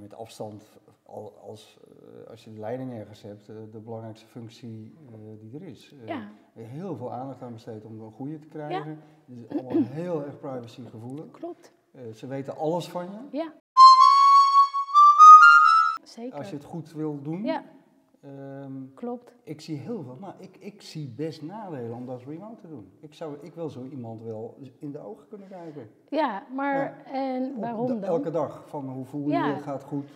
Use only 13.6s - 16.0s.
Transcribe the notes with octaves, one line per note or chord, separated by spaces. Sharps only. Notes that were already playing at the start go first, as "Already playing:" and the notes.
C6
C#6
D6
D#6
F6
E6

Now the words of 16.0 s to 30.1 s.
zeker. als je het goed wil doen. Ja, Ehm, klopt. ik zie heel veel, maar ik, ik zie best nadelen om dat remote te doen. Ik, zou, ik wil zo iemand wel in de ogen kunnen kijken. Ja, maar Ja. en waarom dan? Elke dag, van hoe voel je Ja. je, gaat goed.